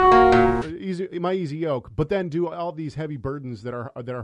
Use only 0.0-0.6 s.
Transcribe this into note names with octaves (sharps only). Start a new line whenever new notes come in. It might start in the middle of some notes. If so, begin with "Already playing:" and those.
Already playing: F#4
A#3
A#2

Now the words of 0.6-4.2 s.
easy my easy yoke, but then do all these heavy burdens that are that are